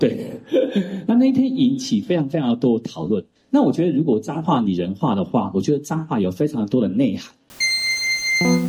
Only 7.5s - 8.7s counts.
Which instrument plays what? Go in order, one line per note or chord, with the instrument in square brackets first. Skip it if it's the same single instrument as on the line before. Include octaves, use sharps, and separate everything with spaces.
[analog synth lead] C7
[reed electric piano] F3 B3